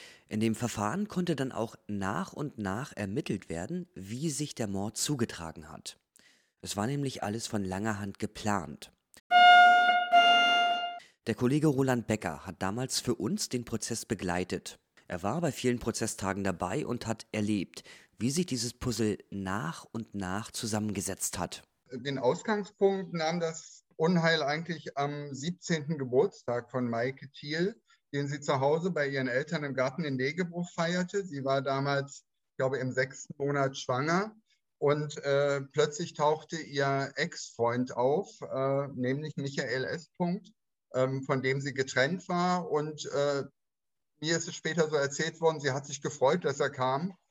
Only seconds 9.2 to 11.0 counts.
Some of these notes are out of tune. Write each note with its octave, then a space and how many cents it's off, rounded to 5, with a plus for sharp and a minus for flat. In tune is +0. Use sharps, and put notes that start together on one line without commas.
F5 +35
F5 +10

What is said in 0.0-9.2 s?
In dem Verfahren konnte dann auch nach und nach ermittelt werden, wie sich der Mord zugetragen hat. Es war nämlich alles von langer Hand geplant.